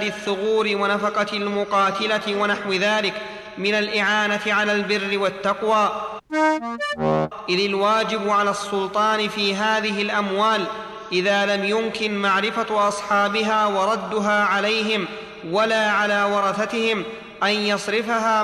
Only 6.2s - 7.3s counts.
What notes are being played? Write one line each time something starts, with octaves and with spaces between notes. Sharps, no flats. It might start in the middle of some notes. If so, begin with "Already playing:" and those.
D#4
A#3
D5
D#2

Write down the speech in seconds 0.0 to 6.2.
الثغور ونفقة المقاتلة ونحو ذلك من الإعانة على البر والتقوى